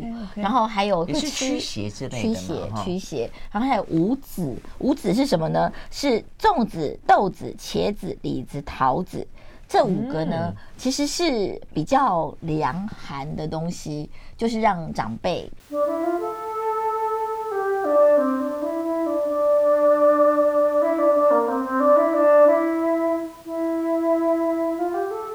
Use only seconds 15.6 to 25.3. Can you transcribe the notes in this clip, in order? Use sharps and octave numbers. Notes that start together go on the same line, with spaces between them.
D4
E4
F4
A4
G4
D4
C4
D4
E4
E4
D4
D4
E4
D4
D4
A#3
C4
C4
D4
E4
D4
E4
E4
F4
G4
A4